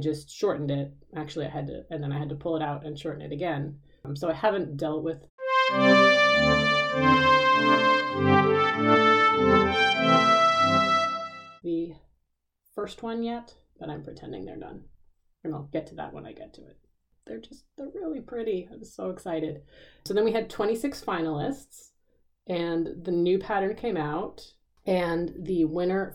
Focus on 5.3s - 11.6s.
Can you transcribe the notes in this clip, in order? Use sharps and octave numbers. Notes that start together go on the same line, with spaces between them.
C5
C3 G3 C4 D5
D2 D3 A3 C4
E2 D3 C4 C5
C3 A3 D4
G2 D3 C4 G4
A4
A2 A3 D4 A4
E2 C3 G3 C4 A4
G5
C3 E3 A3 C4 E5
G2 E3 C4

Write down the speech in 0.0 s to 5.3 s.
just shortened it. Actually, I had to and then I had to pull it out and shorten it again. Um, so I haven't dealt with